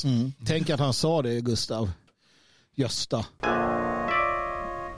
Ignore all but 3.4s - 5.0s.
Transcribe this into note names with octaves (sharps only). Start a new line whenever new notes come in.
A#1 D3 F4 C#5 D#5 G#5
D5 E5